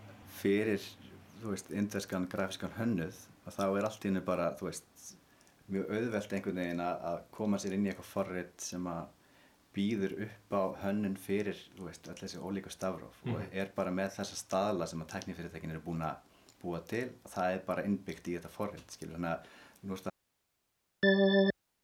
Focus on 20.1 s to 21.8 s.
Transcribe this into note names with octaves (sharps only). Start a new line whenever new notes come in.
G3 A6